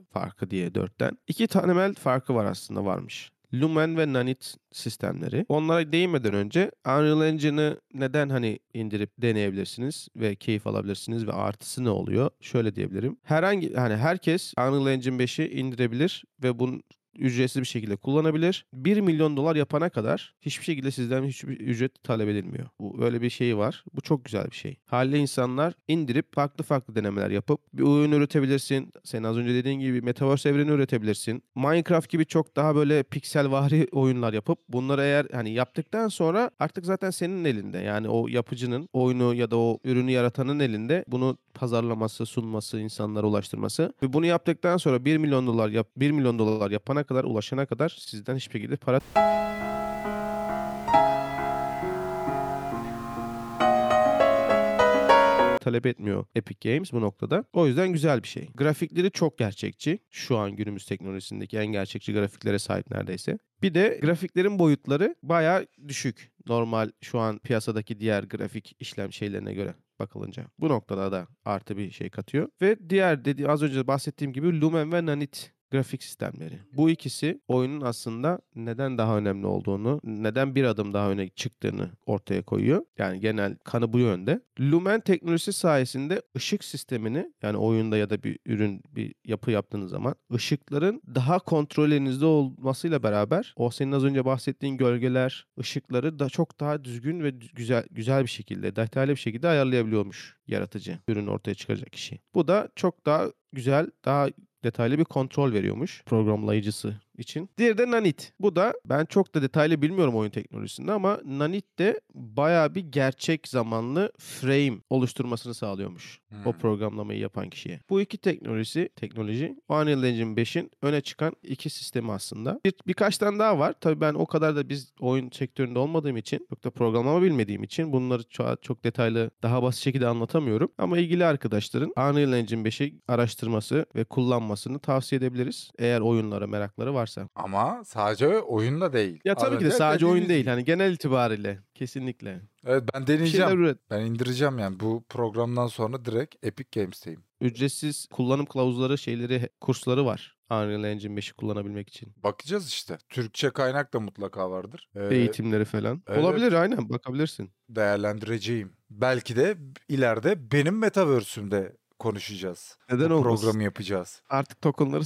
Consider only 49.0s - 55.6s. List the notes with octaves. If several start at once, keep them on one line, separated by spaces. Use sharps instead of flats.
G#3 E5 G#5
C#2
G#3
C#2
A#5
C#3 E5 G#5
C#2
F#3
C#3
A#2
A#2
A#2 D#5 F#5
D#5 F#5
C#4
C#5 E5
G#3 C#5 E5
B4 D#5
C#4
A#4 C#5
B2 A#4 C#5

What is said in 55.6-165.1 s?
talep etmiyor Epic Games bu noktada. O yüzden güzel bir şey. Grafikleri çok gerçekçi. Şu an günümüz teknolojisindeki en gerçekçi grafiklere sahip neredeyse. Bir de grafiklerin boyutları bayağı düşük. Normal şu an piyasadaki diğer grafik işlem şeylerine göre bakılınca. Bu noktada da artı bir şey katıyor. Ve diğer dedi az önce bahsettiğim gibi Lumen ve Nanit grafik sistemleri. Bu ikisi oyunun aslında neden daha önemli olduğunu, neden bir adım daha öne çıktığını ortaya koyuyor. Yani genel kanı bu yönde. Lumen teknolojisi sayesinde ışık sistemini yani oyunda ya da bir ürün, bir yapı yaptığınız zaman ışıkların daha kontrolünüzde olmasıyla beraber o senin az önce bahsettiğin gölgeler, ışıkları da çok daha düzgün ve güzel güzel bir şekilde, detaylı bir şekilde ayarlayabiliyormuş yaratıcı ürün ortaya çıkacak kişi. Bu da çok daha güzel, daha detaylı bir kontrol veriyormuş programlayıcısı için. Diğeri de Nanit. Bu da ben çok da detaylı bilmiyorum oyun teknolojisinde ama Nanit de bayağı bir gerçek zamanlı frame oluşturmasını sağlıyormuş. O Hmm. programlamayı yapan kişiye. Bu iki teknolojisi, teknoloji Unreal Engine 5'in öne çıkan iki sistemi aslında. Bir, birkaç tane daha var. Tabii ben o kadar da biz oyun sektöründe olmadığım için, çok da programlama bilmediğim için bunları çok, çok detaylı, daha basit şekilde anlatamıyorum. Ama ilgili arkadaşların Unreal Engine 5'i araştırması ve kullanmasını tavsiye edebiliriz. Eğer oyunlara merakları varsa. Ama sadece oyunda değil. Ya tabii Az ki de sadece oyun değil. Hani genel itibariyle kesinlikle. Evet ben deneyeceğim. Ben indireceğim yani bu programdan sonra direkt Epic Games'teyim. Ücretsiz kullanım kılavuzları, şeyleri, kursları var. Unreal Engine 5'i kullanabilmek için. Bakacağız işte. Türkçe kaynak da mutlaka vardır. Ee, Eğitimleri falan. evet. Olabilir aynen bakabilirsin. değerlendireceğim. Belki de ileride benim metaverse'ümde konuşacağız. Neden olmasın? programı yapacağız. Artık tokenları